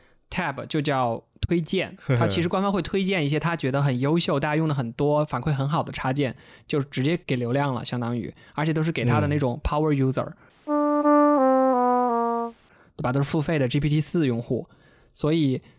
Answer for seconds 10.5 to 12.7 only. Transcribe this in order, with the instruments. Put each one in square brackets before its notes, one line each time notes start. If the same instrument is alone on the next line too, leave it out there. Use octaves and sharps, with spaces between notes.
[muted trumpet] D4
D4
C4
B3
A#3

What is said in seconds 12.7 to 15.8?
对吧？都是付费的 GPT 四用户。所以，